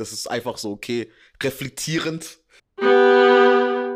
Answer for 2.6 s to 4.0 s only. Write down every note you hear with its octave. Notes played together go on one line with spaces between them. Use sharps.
B3 G4